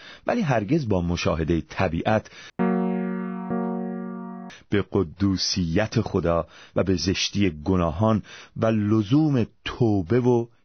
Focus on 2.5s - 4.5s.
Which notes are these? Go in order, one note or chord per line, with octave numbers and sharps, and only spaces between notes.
F#3 A#3
F#3 A#3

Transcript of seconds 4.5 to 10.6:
به قدوسیت خدا و به زشتی گناهان و لزوم توبه و